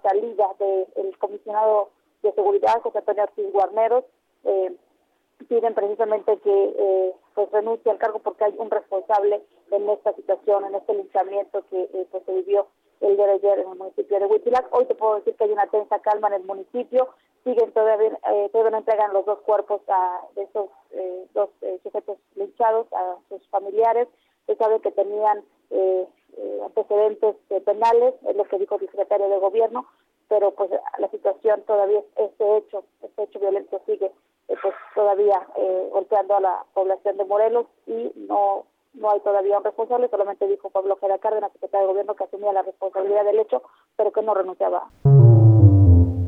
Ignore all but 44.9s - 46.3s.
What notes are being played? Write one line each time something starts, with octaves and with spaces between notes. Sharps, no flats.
C#3
A#2
A2
G2
F2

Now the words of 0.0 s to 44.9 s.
salida del comisionado de seguridad, José Antonio Ortiz Guarneros, eh, piden precisamente que eh, pues renuncie al cargo porque hay un responsable en esta situación, en este linchamiento que eh, pues se vivió el día de ayer en el municipio de Huitzilac. Hoy te puedo decir que hay una tensa calma en el municipio. Siguen todavía, eh, todavía no entregan los dos cuerpos a, de esos eh, dos eh, sujetos linchados a sus familiares. Se sabe que tenían eh, antecedentes penales, es lo que dijo el secretario de gobierno, pero pues la situación todavía, este hecho, este hecho violento sigue pues todavía golpeando a la población de Morelos y no no hay todavía un responsable, solamente dijo Pablo Jera Cárdenas, secretario de Gobierno, que asumía la responsabilidad del hecho, pero que no renunciaba